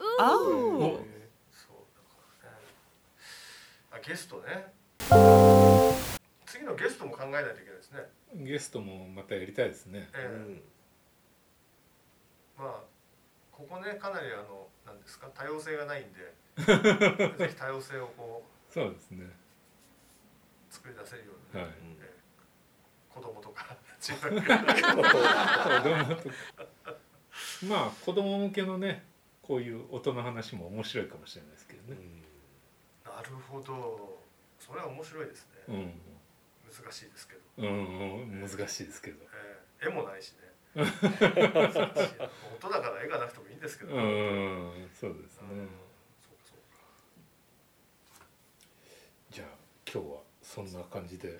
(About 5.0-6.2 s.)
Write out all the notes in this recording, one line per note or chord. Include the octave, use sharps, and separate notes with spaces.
G2 C4 A4 F5